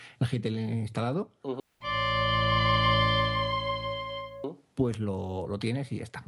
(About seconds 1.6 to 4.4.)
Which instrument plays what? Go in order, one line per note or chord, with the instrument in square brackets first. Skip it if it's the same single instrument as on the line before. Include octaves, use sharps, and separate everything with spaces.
[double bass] A1 [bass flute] C#5 [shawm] D5 [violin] C6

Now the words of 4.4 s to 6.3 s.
pues lo, lo, tienes y ya está.